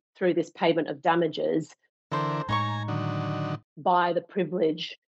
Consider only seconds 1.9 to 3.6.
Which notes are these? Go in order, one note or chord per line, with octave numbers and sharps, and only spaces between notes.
D3 E3 A4 A#4 C5
A2 G#3 D#4 C#5 G#5 A#5 C#6
D3 D#3 F#3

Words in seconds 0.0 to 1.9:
through this payment of damages,